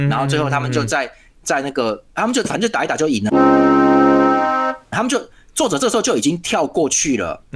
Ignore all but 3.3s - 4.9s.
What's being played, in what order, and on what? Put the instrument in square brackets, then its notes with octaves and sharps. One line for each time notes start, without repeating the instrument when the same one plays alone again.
[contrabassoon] C#2 [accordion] C4 D#4